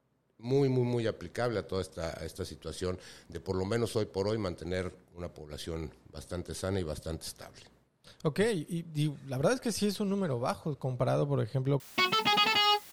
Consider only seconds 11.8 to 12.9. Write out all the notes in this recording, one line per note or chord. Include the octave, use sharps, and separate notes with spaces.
F#4
A4
G#4
G#4
A4
G#4